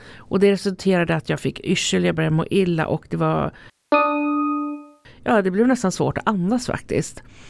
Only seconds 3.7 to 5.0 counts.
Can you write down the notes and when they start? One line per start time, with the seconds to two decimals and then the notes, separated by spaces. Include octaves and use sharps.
3.92 D4 D#6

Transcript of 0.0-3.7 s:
Och det resulterade att jag fick yrsel, jag började må illa och det var,